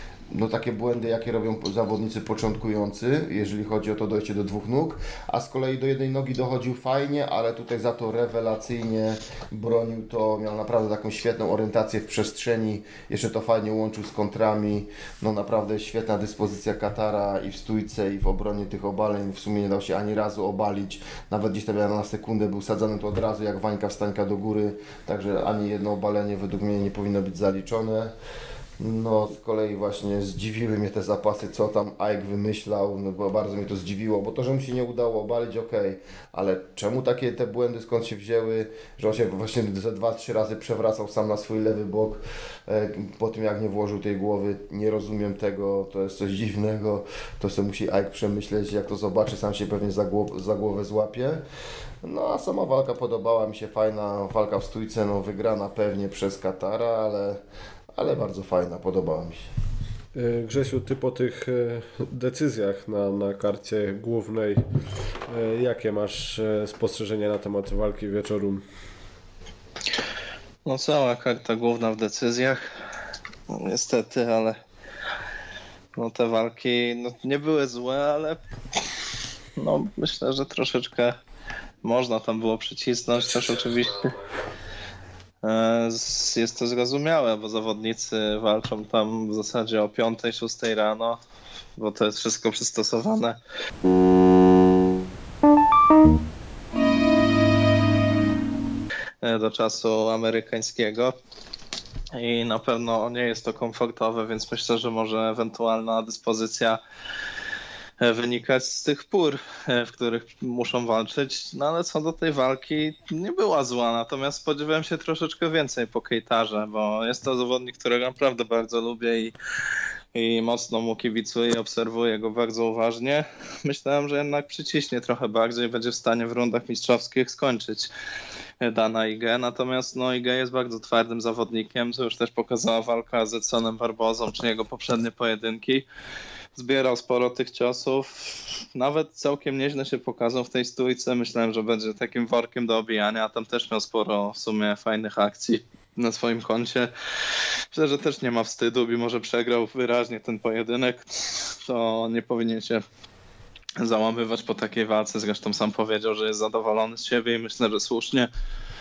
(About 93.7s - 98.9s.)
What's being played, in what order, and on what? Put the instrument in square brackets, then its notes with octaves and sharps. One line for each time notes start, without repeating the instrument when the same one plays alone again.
[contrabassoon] F#2
[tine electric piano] D4
A5
D6
D#4
D#2
[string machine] G#2 D#4 [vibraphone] A#3 C#4 [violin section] E4 D#5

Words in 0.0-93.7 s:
no takie błędy, jakie robią zawodnicy początkujący, jeżeli chodzi o to dojście do dwóch nóg, a z kolei do jednej nogi dochodził fajnie, ale tutaj za to rewelacyjnie bronił to, miał naprawdę taką świetną orientację w przestrzeni, jeszcze to fajnie łączył z kontrami, no naprawdę świetna dyspozycja Katara i w stójce i w obronie tych obaleń, w sumie nie dał się ani razu obalić, nawet gdzieś tam na sekundę był sadzany to od razu jak Wańka wstańka do góry, także ani jedno obalenie według mnie nie powinno być zaliczone. No, z kolei właśnie zdziwiły mnie te zapasy, co tam Ike wymyślał, no bo bardzo mnie to zdziwiło, bo to, że mu się nie udało obalić, ok, ale czemu takie te błędy skąd się wzięły, że on się właśnie ze dwa, trzy razy przewracał sam na swój lewy bok e, po tym, jak nie włożył tej głowy, nie rozumiem tego, to jest coś dziwnego, to sobie musi Ike przemyśleć, jak to zobaczy, sam się pewnie za, głow za głowę złapie. No, a sama walka podobała mi się, fajna. Walka w stójce, no wygrana pewnie przez Katara, ale ale bardzo fajna, podobała mi się. E, Grzesiu, ty po tych e, decyzjach na, na karcie głównej, e, jakie masz spostrzeżenia na temat walki wieczoru? No cała karta główna w decyzjach, no, niestety, ale no te walki no, nie były złe, ale no myślę, że troszeczkę można tam było przycisnąć też oczywiście jest to zrozumiałe, bo zawodnicy walczą tam w zasadzie o 5-6 rano, bo to jest wszystko przystosowane